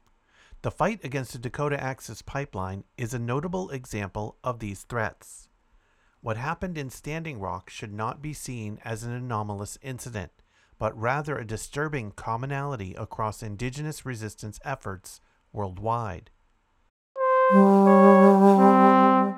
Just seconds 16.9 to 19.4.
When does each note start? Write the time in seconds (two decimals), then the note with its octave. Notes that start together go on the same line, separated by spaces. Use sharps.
17.19 C5
17.51 G3
17.87 C#5
18.59 C4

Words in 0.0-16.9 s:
The fight against the Dakota Access Pipeline is a notable example of these threats. What happened in Standing Rock should not be seen as an anomalous incident, but rather a disturbing commonality across indigenous resistance efforts worldwide.